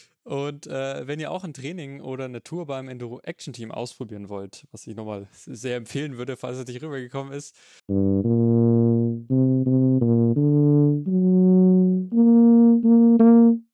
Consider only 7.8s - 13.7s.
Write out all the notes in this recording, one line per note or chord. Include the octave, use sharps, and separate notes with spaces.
G2
A#2
C3
C3
A#2
D3
F#3
A#3
A#3
A#3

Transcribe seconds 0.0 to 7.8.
Und äh, wenn ihr auch ein Training oder eine Tour beim Enduro Action Team ausprobieren wollt, was ich nochmal sehr empfehlen würde, falls es nicht rübergekommen ist,